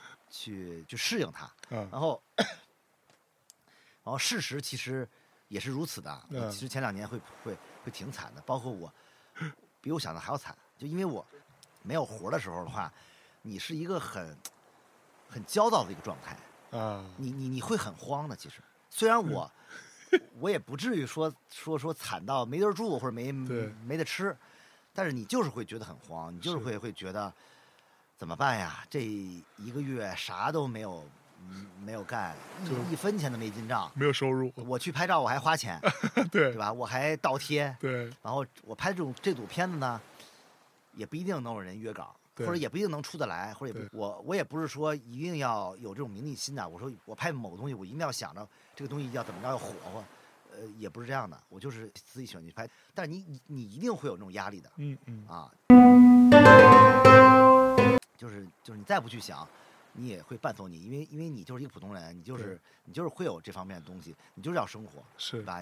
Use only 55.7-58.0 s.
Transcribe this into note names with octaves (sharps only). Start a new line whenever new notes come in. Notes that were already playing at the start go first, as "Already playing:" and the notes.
Already playing: B3
D4
C4
B3
C4
C4
B3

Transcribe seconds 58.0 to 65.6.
就是就是你再不去想。你也会伴随你，因为因为你就是一个普通人，你就是你就是会有这方面的东西，你就是要生活，是吧？